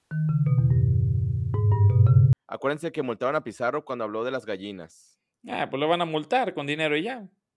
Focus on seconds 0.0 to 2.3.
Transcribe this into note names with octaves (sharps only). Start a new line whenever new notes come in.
D#3
C#3
B2
E2
G2
G#2
G2
B2
C#3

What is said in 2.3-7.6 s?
Acuérdense que multaron a Pizarro cuando habló de las gallinas. Ah, pues lo van a multar con dinero y ya.